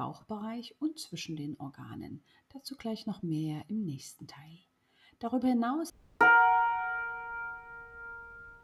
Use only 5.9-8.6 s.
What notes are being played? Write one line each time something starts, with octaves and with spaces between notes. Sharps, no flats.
A#4 F#5